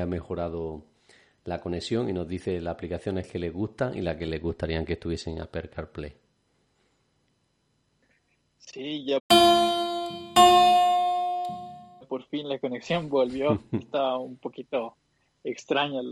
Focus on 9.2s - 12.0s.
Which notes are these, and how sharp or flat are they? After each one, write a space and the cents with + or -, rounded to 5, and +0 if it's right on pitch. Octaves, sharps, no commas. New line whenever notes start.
F4 -20
F4 +40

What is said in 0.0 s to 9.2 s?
ha mejorado la conexión y nos dice las aplicaciones que le gustan y las que le gustarían que estuviesen en Apple CarPlay. Sí, ya